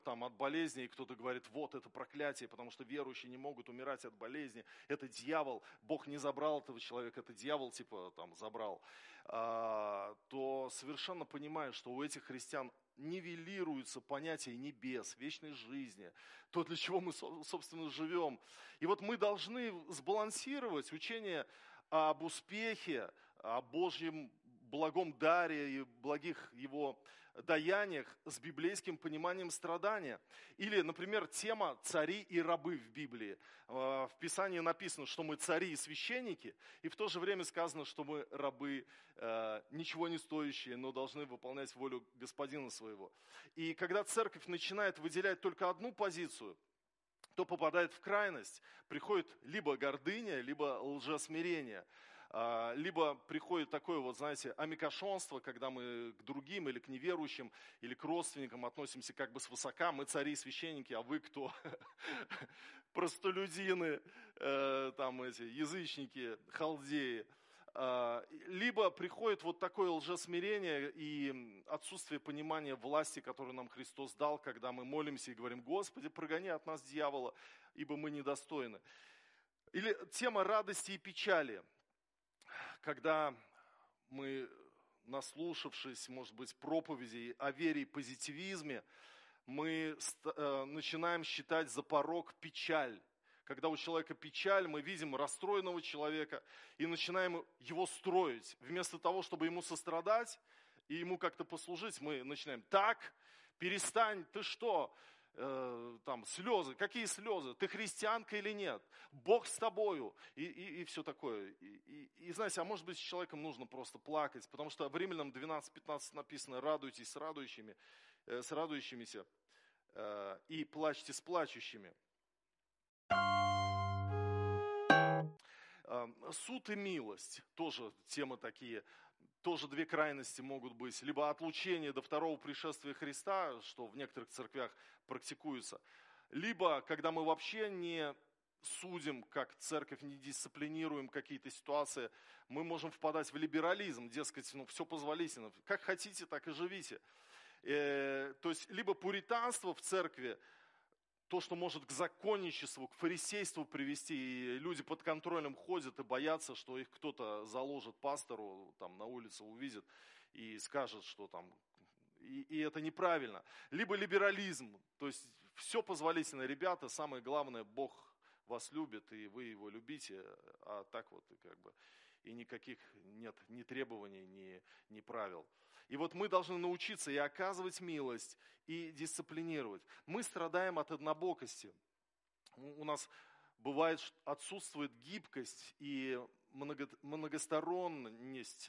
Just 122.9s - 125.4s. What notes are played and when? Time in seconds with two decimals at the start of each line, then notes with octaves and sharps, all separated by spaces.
123.11 G2 F5 C6 C#6 F6
124.09 G#4
124.90 D#3 E3 C#5 G5